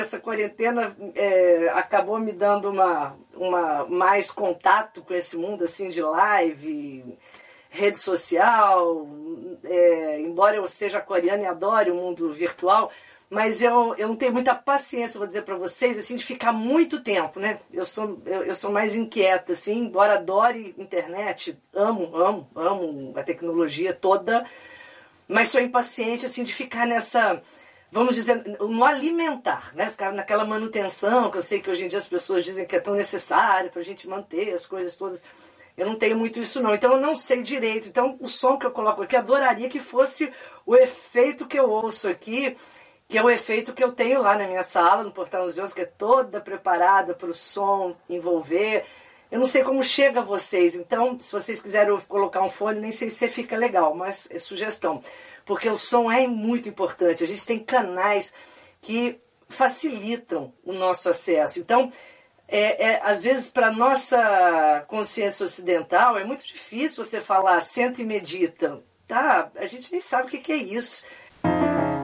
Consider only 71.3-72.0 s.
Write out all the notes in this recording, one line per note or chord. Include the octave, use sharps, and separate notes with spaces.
F2 D#4 F4
D4 E4
E4
C#3 C#4 D#4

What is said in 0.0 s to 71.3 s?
essa quarentena, é, acabou me dando uma, uma mais contato com esse mundo assim de live, rede social. É, embora eu seja coreana e adore o mundo virtual, mas eu, eu não tenho muita paciência, vou dizer para vocês, assim, de ficar muito tempo, né? Eu sou, eu, eu, sou mais inquieta, assim, embora adore internet, amo, amo, amo a tecnologia toda, mas sou impaciente, assim, de ficar nessa, vamos dizer, no alimentar, né? Ficar naquela manutenção, que eu sei que hoje em dia as pessoas dizem que é tão necessário para a gente manter as coisas todas. Eu não tenho muito isso não, então eu não sei direito. Então o som que eu coloco aqui, adoraria que fosse o efeito que eu ouço aqui, que é o efeito que eu tenho lá na minha sala, no Portal 11, que é toda preparada para o som envolver. Eu não sei como chega a vocês, então se vocês quiserem colocar um fone, nem sei se fica legal, mas é sugestão. Porque o som é muito importante. A gente tem canais que facilitam o nosso acesso. Então, é, é, às vezes, para nossa consciência ocidental, é muito difícil você falar senta e medita. Tá? A gente nem sabe o que, que é isso.